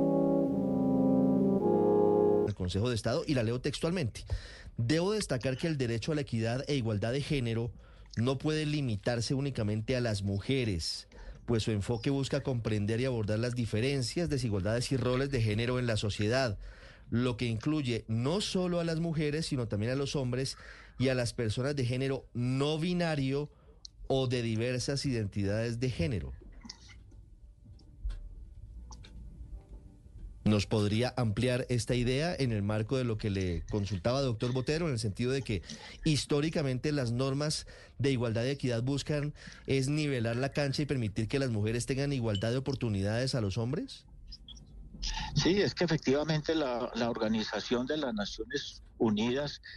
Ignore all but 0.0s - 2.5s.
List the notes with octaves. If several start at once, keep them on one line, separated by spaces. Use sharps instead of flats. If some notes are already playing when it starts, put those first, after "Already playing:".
Already playing: E3 G3 C#4
F2 C#3 G3 C4
G#2 F3 A#3 F4 G#4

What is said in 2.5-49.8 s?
el Consejo de Estado, y la leo textualmente. Debo destacar que el derecho a la equidad e igualdad de género no puede limitarse únicamente a las mujeres, pues su enfoque busca comprender y abordar las diferencias, desigualdades y roles de género en la sociedad, lo que incluye no solo a las mujeres, sino también a los hombres y a las personas de género no binario o de diversas identidades de género. ¿Nos podría ampliar esta idea en el marco de lo que le consultaba doctor Botero, en el sentido de que históricamente las normas de igualdad y equidad buscan es nivelar la cancha y permitir que las mujeres tengan igualdad de oportunidades a los hombres? Sí, es que efectivamente la, la Organización de las Naciones Unidas